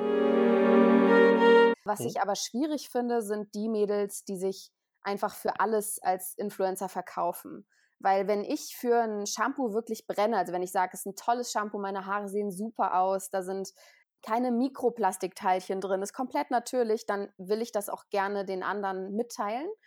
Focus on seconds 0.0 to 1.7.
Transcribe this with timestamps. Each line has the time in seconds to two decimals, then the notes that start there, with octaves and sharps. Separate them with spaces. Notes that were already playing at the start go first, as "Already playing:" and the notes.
Already playing: G3 A#3 C#4 G#4
1.08 A#4
1.38 A#4